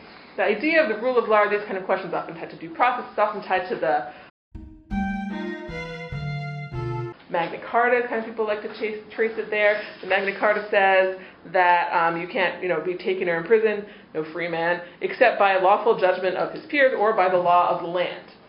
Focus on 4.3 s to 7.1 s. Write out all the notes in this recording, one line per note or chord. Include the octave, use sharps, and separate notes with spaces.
D#4
G3 A3 G5
D#4 F4
E3 B4 F5
D3 F#3 F5
B2 D3 F4 A4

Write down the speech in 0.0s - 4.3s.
the idea of the rule of law these kind of questions often tied to due process. It's often tied to the